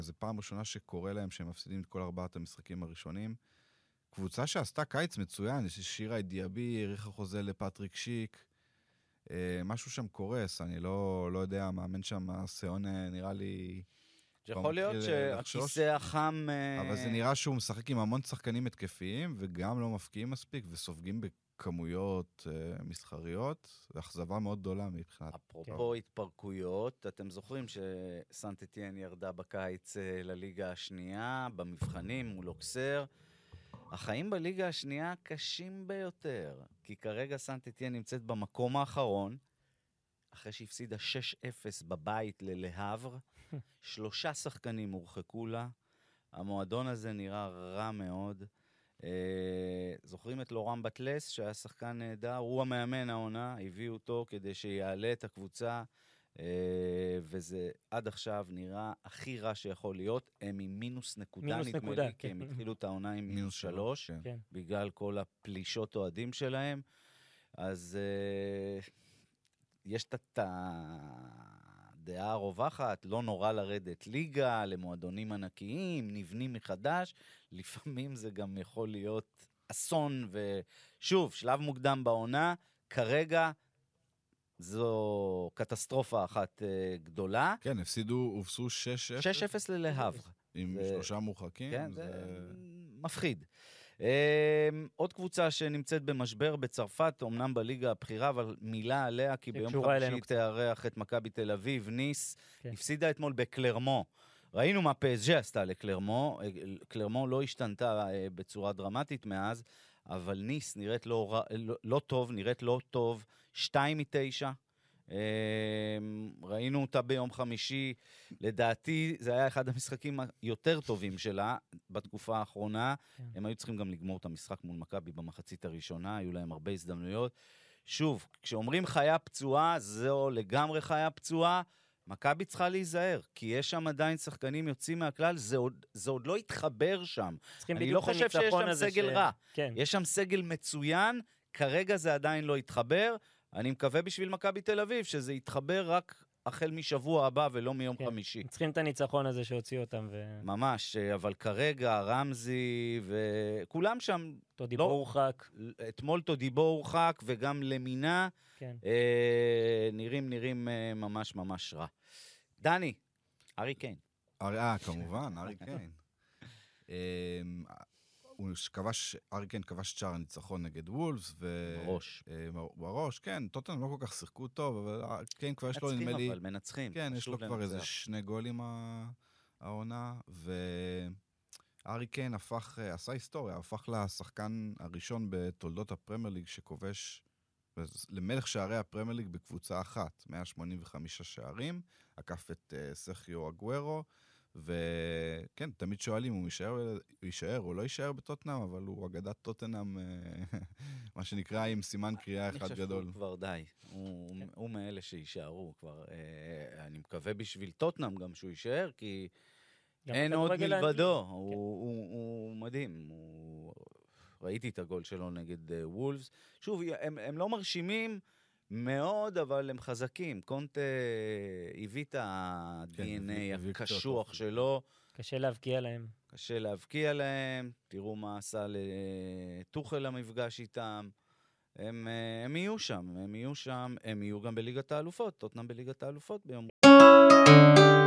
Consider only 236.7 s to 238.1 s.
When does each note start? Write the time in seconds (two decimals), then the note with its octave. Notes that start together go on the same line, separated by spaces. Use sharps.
236.83 C#4
237.00 E4
237.30 D#5
237.46 D3
237.76 G4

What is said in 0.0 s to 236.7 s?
זו פעם ראשונה שקורה להם שהם מפסידים את כל ארבעת המשחקים הראשונים. קבוצה שעשתה קיץ מצוין, שירה את דיאבי, האריכה חוזה לפטריק שיק. אה, משהו שם קורס, אני לא, לא יודע, המאמן שם, הסיון אה, נראה לי... יכול להיות אה. שהכיסא החם... אה, אבל זה נראה שהוא משחק עם המון שחקנים התקפיים, וגם לא מפקיעים מספיק, וסופגים בכמויות אה, מסחריות. זו אכזבה מאוד גדולה מבחינת... אפרופו התפרקויות, אתם זוכרים שסנט אתיין ירדה בקיץ אה, לליגה השנייה, במבחנים מול אוקסר. החיים בליגה השנייה קשים ביותר, כי כרגע סנט אתיין נמצאת במקום האחרון, אחרי שהפסידה 6-0 בבית ללהבר, שלושה שחקנים הורחקו לה, המועדון הזה נראה רע מאוד. אה, זוכרים את לורם בטלס, שהיה שחקן נהדר? הוא המאמן העונה, הביאו אותו כדי שיעלה את הקבוצה, אה, וזה עד עכשיו נראה הכי רע שיכול להיות. הם עם מינוס נקודה, מינוס נדמה נקודה, לי, כי הם כן. התחילו את העונה עם מינוס שלוש. כן. כן. בגלל כל הפלישות אוהדים שלהם. אז uh, יש את הדעה הרווחת, לא נורא לרדת ליגה, למועדונים ענקיים, נבנים מחדש. לפעמים זה גם יכול להיות אסון, ושוב, שלב מוקדם בעונה, כרגע זו קטסטרופה אחת uh, גדולה. כן, הפסידו, הובסו 6-0. 6-0 ללהב. עם זה- שלושה מורחקים. כן, זה... זה מפחיד. אמ, עוד קבוצה שנמצאת במשבר בצרפת, אמנם בליגה הבכירה, אבל מילה עליה, כי ביום חמישי. תארח את מכבי תל אביב, ניס, כן. הפסידה אתמול בקלרמו. ראינו מה פסג'ה עשתה לקלרמו, אה, קלרמו לא השתנתה אה, בצורה דרמטית מאז, אבל ניס נראית לא, לא, לא טוב, נראית לא טוב, שתיים מתשע. אמ, ראינו אותה ביום חמישי, לדעתי זה היה אחד המשחקים היותר טובים שלה בתקופה האחרונה. כן. הם היו צריכים גם לגמור את המשחק מול מכבי במחצית הראשונה, היו להם הרבה הזדמנויות. שוב, כשאומרים חיה פצועה, זו לגמרי חיה פצועה. מכבי צריכה להיזהר, כי יש שם עדיין שחקנים יוצאים מהכלל, זה עוד, זה עוד לא התחבר שם. אני לא חושב שיש שם סגל ש- רע. כן. יש שם סגל מצוין, כרגע זה עדיין לא התחבר. אני מקווה בשביל מכבי תל אביב שזה יתחבר רק החל משבוע הבא ולא מיום כן. חמישי. צריכים את הניצחון הזה שהוציא אותם, ו... ממש, אבל כרגע רמזי וכולם שם, תודיבו לא. הורחק. אתמול תודיבו הורחק וגם למינה, כן. אה, נראים, נראים אה, ממש ממש רע. דני, ארי קיין. אה, כמובן, ארי קיין. הוא כבש, ארי קיין כבש את שער הניצחון נגד וולפס, ו... בראש. אה, בראש, כן, טוטנאם לא כל כך שיחקו טוב, אבל אה, קיין כבר יש לו, מנצחים נדמה לי... אבל, מנצחים. כן, יש לו כבר איזה. שני גולים העונה, וארי קיין הפך, אה, עשה היסטוריה, הפך לשחקן הראשון בתולדות הפרמייר ליג שכובש למלך שערי הפרמייר ליג בקבוצה אחת, 185 שערים, עקף את אה, סחיו אגוורו, וכן, תמיד שואלים אם הוא יישאר, הוא יישאר או לא יישאר בטוטנאם, אבל הוא אגדת טוטנאם, אה, מה שנקרא, עם סימן קריאה אני אחד חושב גדול. שהוא כבר די. הוא, הוא מאלה שיישארו כבר. אה, אני מקווה בשביל טוטנאם גם שהוא יישאר, כי אין עוד. מלבדו. הוא, הוא, הוא מדהים. הוא... ראיתי את הגול שלו נגד אה, וולפס. שוב, הם, הם לא מרשימים מאוד, אבל הם חזקים. קונטה הביא את ה-DNA כן, קצת הקשוח. שלו. קשה להבקיע להם. קשה להבקיע להם, תראו מה עשה לטוחל המפגש איתם. הם, אה, הם יהיו שם, הם יהיו שם, הם יהיו גם בליגת האלופות, טוטנאם בליגת האלופות ביום